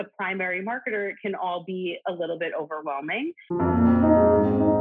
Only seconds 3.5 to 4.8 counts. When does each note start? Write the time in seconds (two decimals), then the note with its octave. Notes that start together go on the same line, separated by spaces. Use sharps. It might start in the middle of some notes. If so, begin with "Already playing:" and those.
Already playing: F3
3.59 F2
3.73 A#2
3.87 C4
4.02 D#4
4.16 G#3
4.30 G#2
4.45 C4
4.60 D#4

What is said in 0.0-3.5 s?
primary marketer, it can all be a little bit overwhelming.